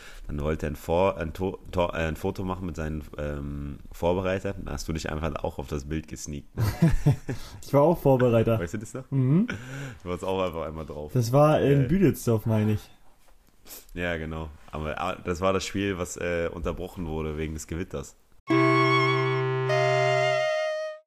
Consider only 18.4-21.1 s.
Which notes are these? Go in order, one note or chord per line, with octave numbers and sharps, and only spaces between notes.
C3 E4 C#6
D#5 F5